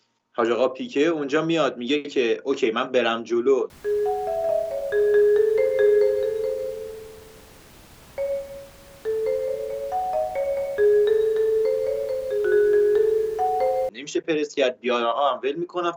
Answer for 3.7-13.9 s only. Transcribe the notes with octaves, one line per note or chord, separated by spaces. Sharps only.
G#4
F#5
E5
E5
D#5
C#5
G#4
G#4
A4
C5
G#4
C5
A4
C5
C#5
A4
C5
C#5
C#5
F#5
D#5
C#5
C#5
G#4
A4
A4
C5
C#5
C5
G#4
F#4
G#4
G#4
A4
F#5
C5